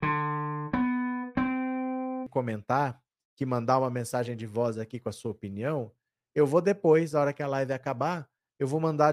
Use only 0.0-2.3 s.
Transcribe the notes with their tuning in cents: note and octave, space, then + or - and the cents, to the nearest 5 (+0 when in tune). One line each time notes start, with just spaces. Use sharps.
D3 +25
B3 +10
C4 -20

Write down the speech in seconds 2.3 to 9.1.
comentar, que mandar uma mensagem de voz aqui com a sua opinião, eu vou depois, na hora que a live acabar, eu vou mandar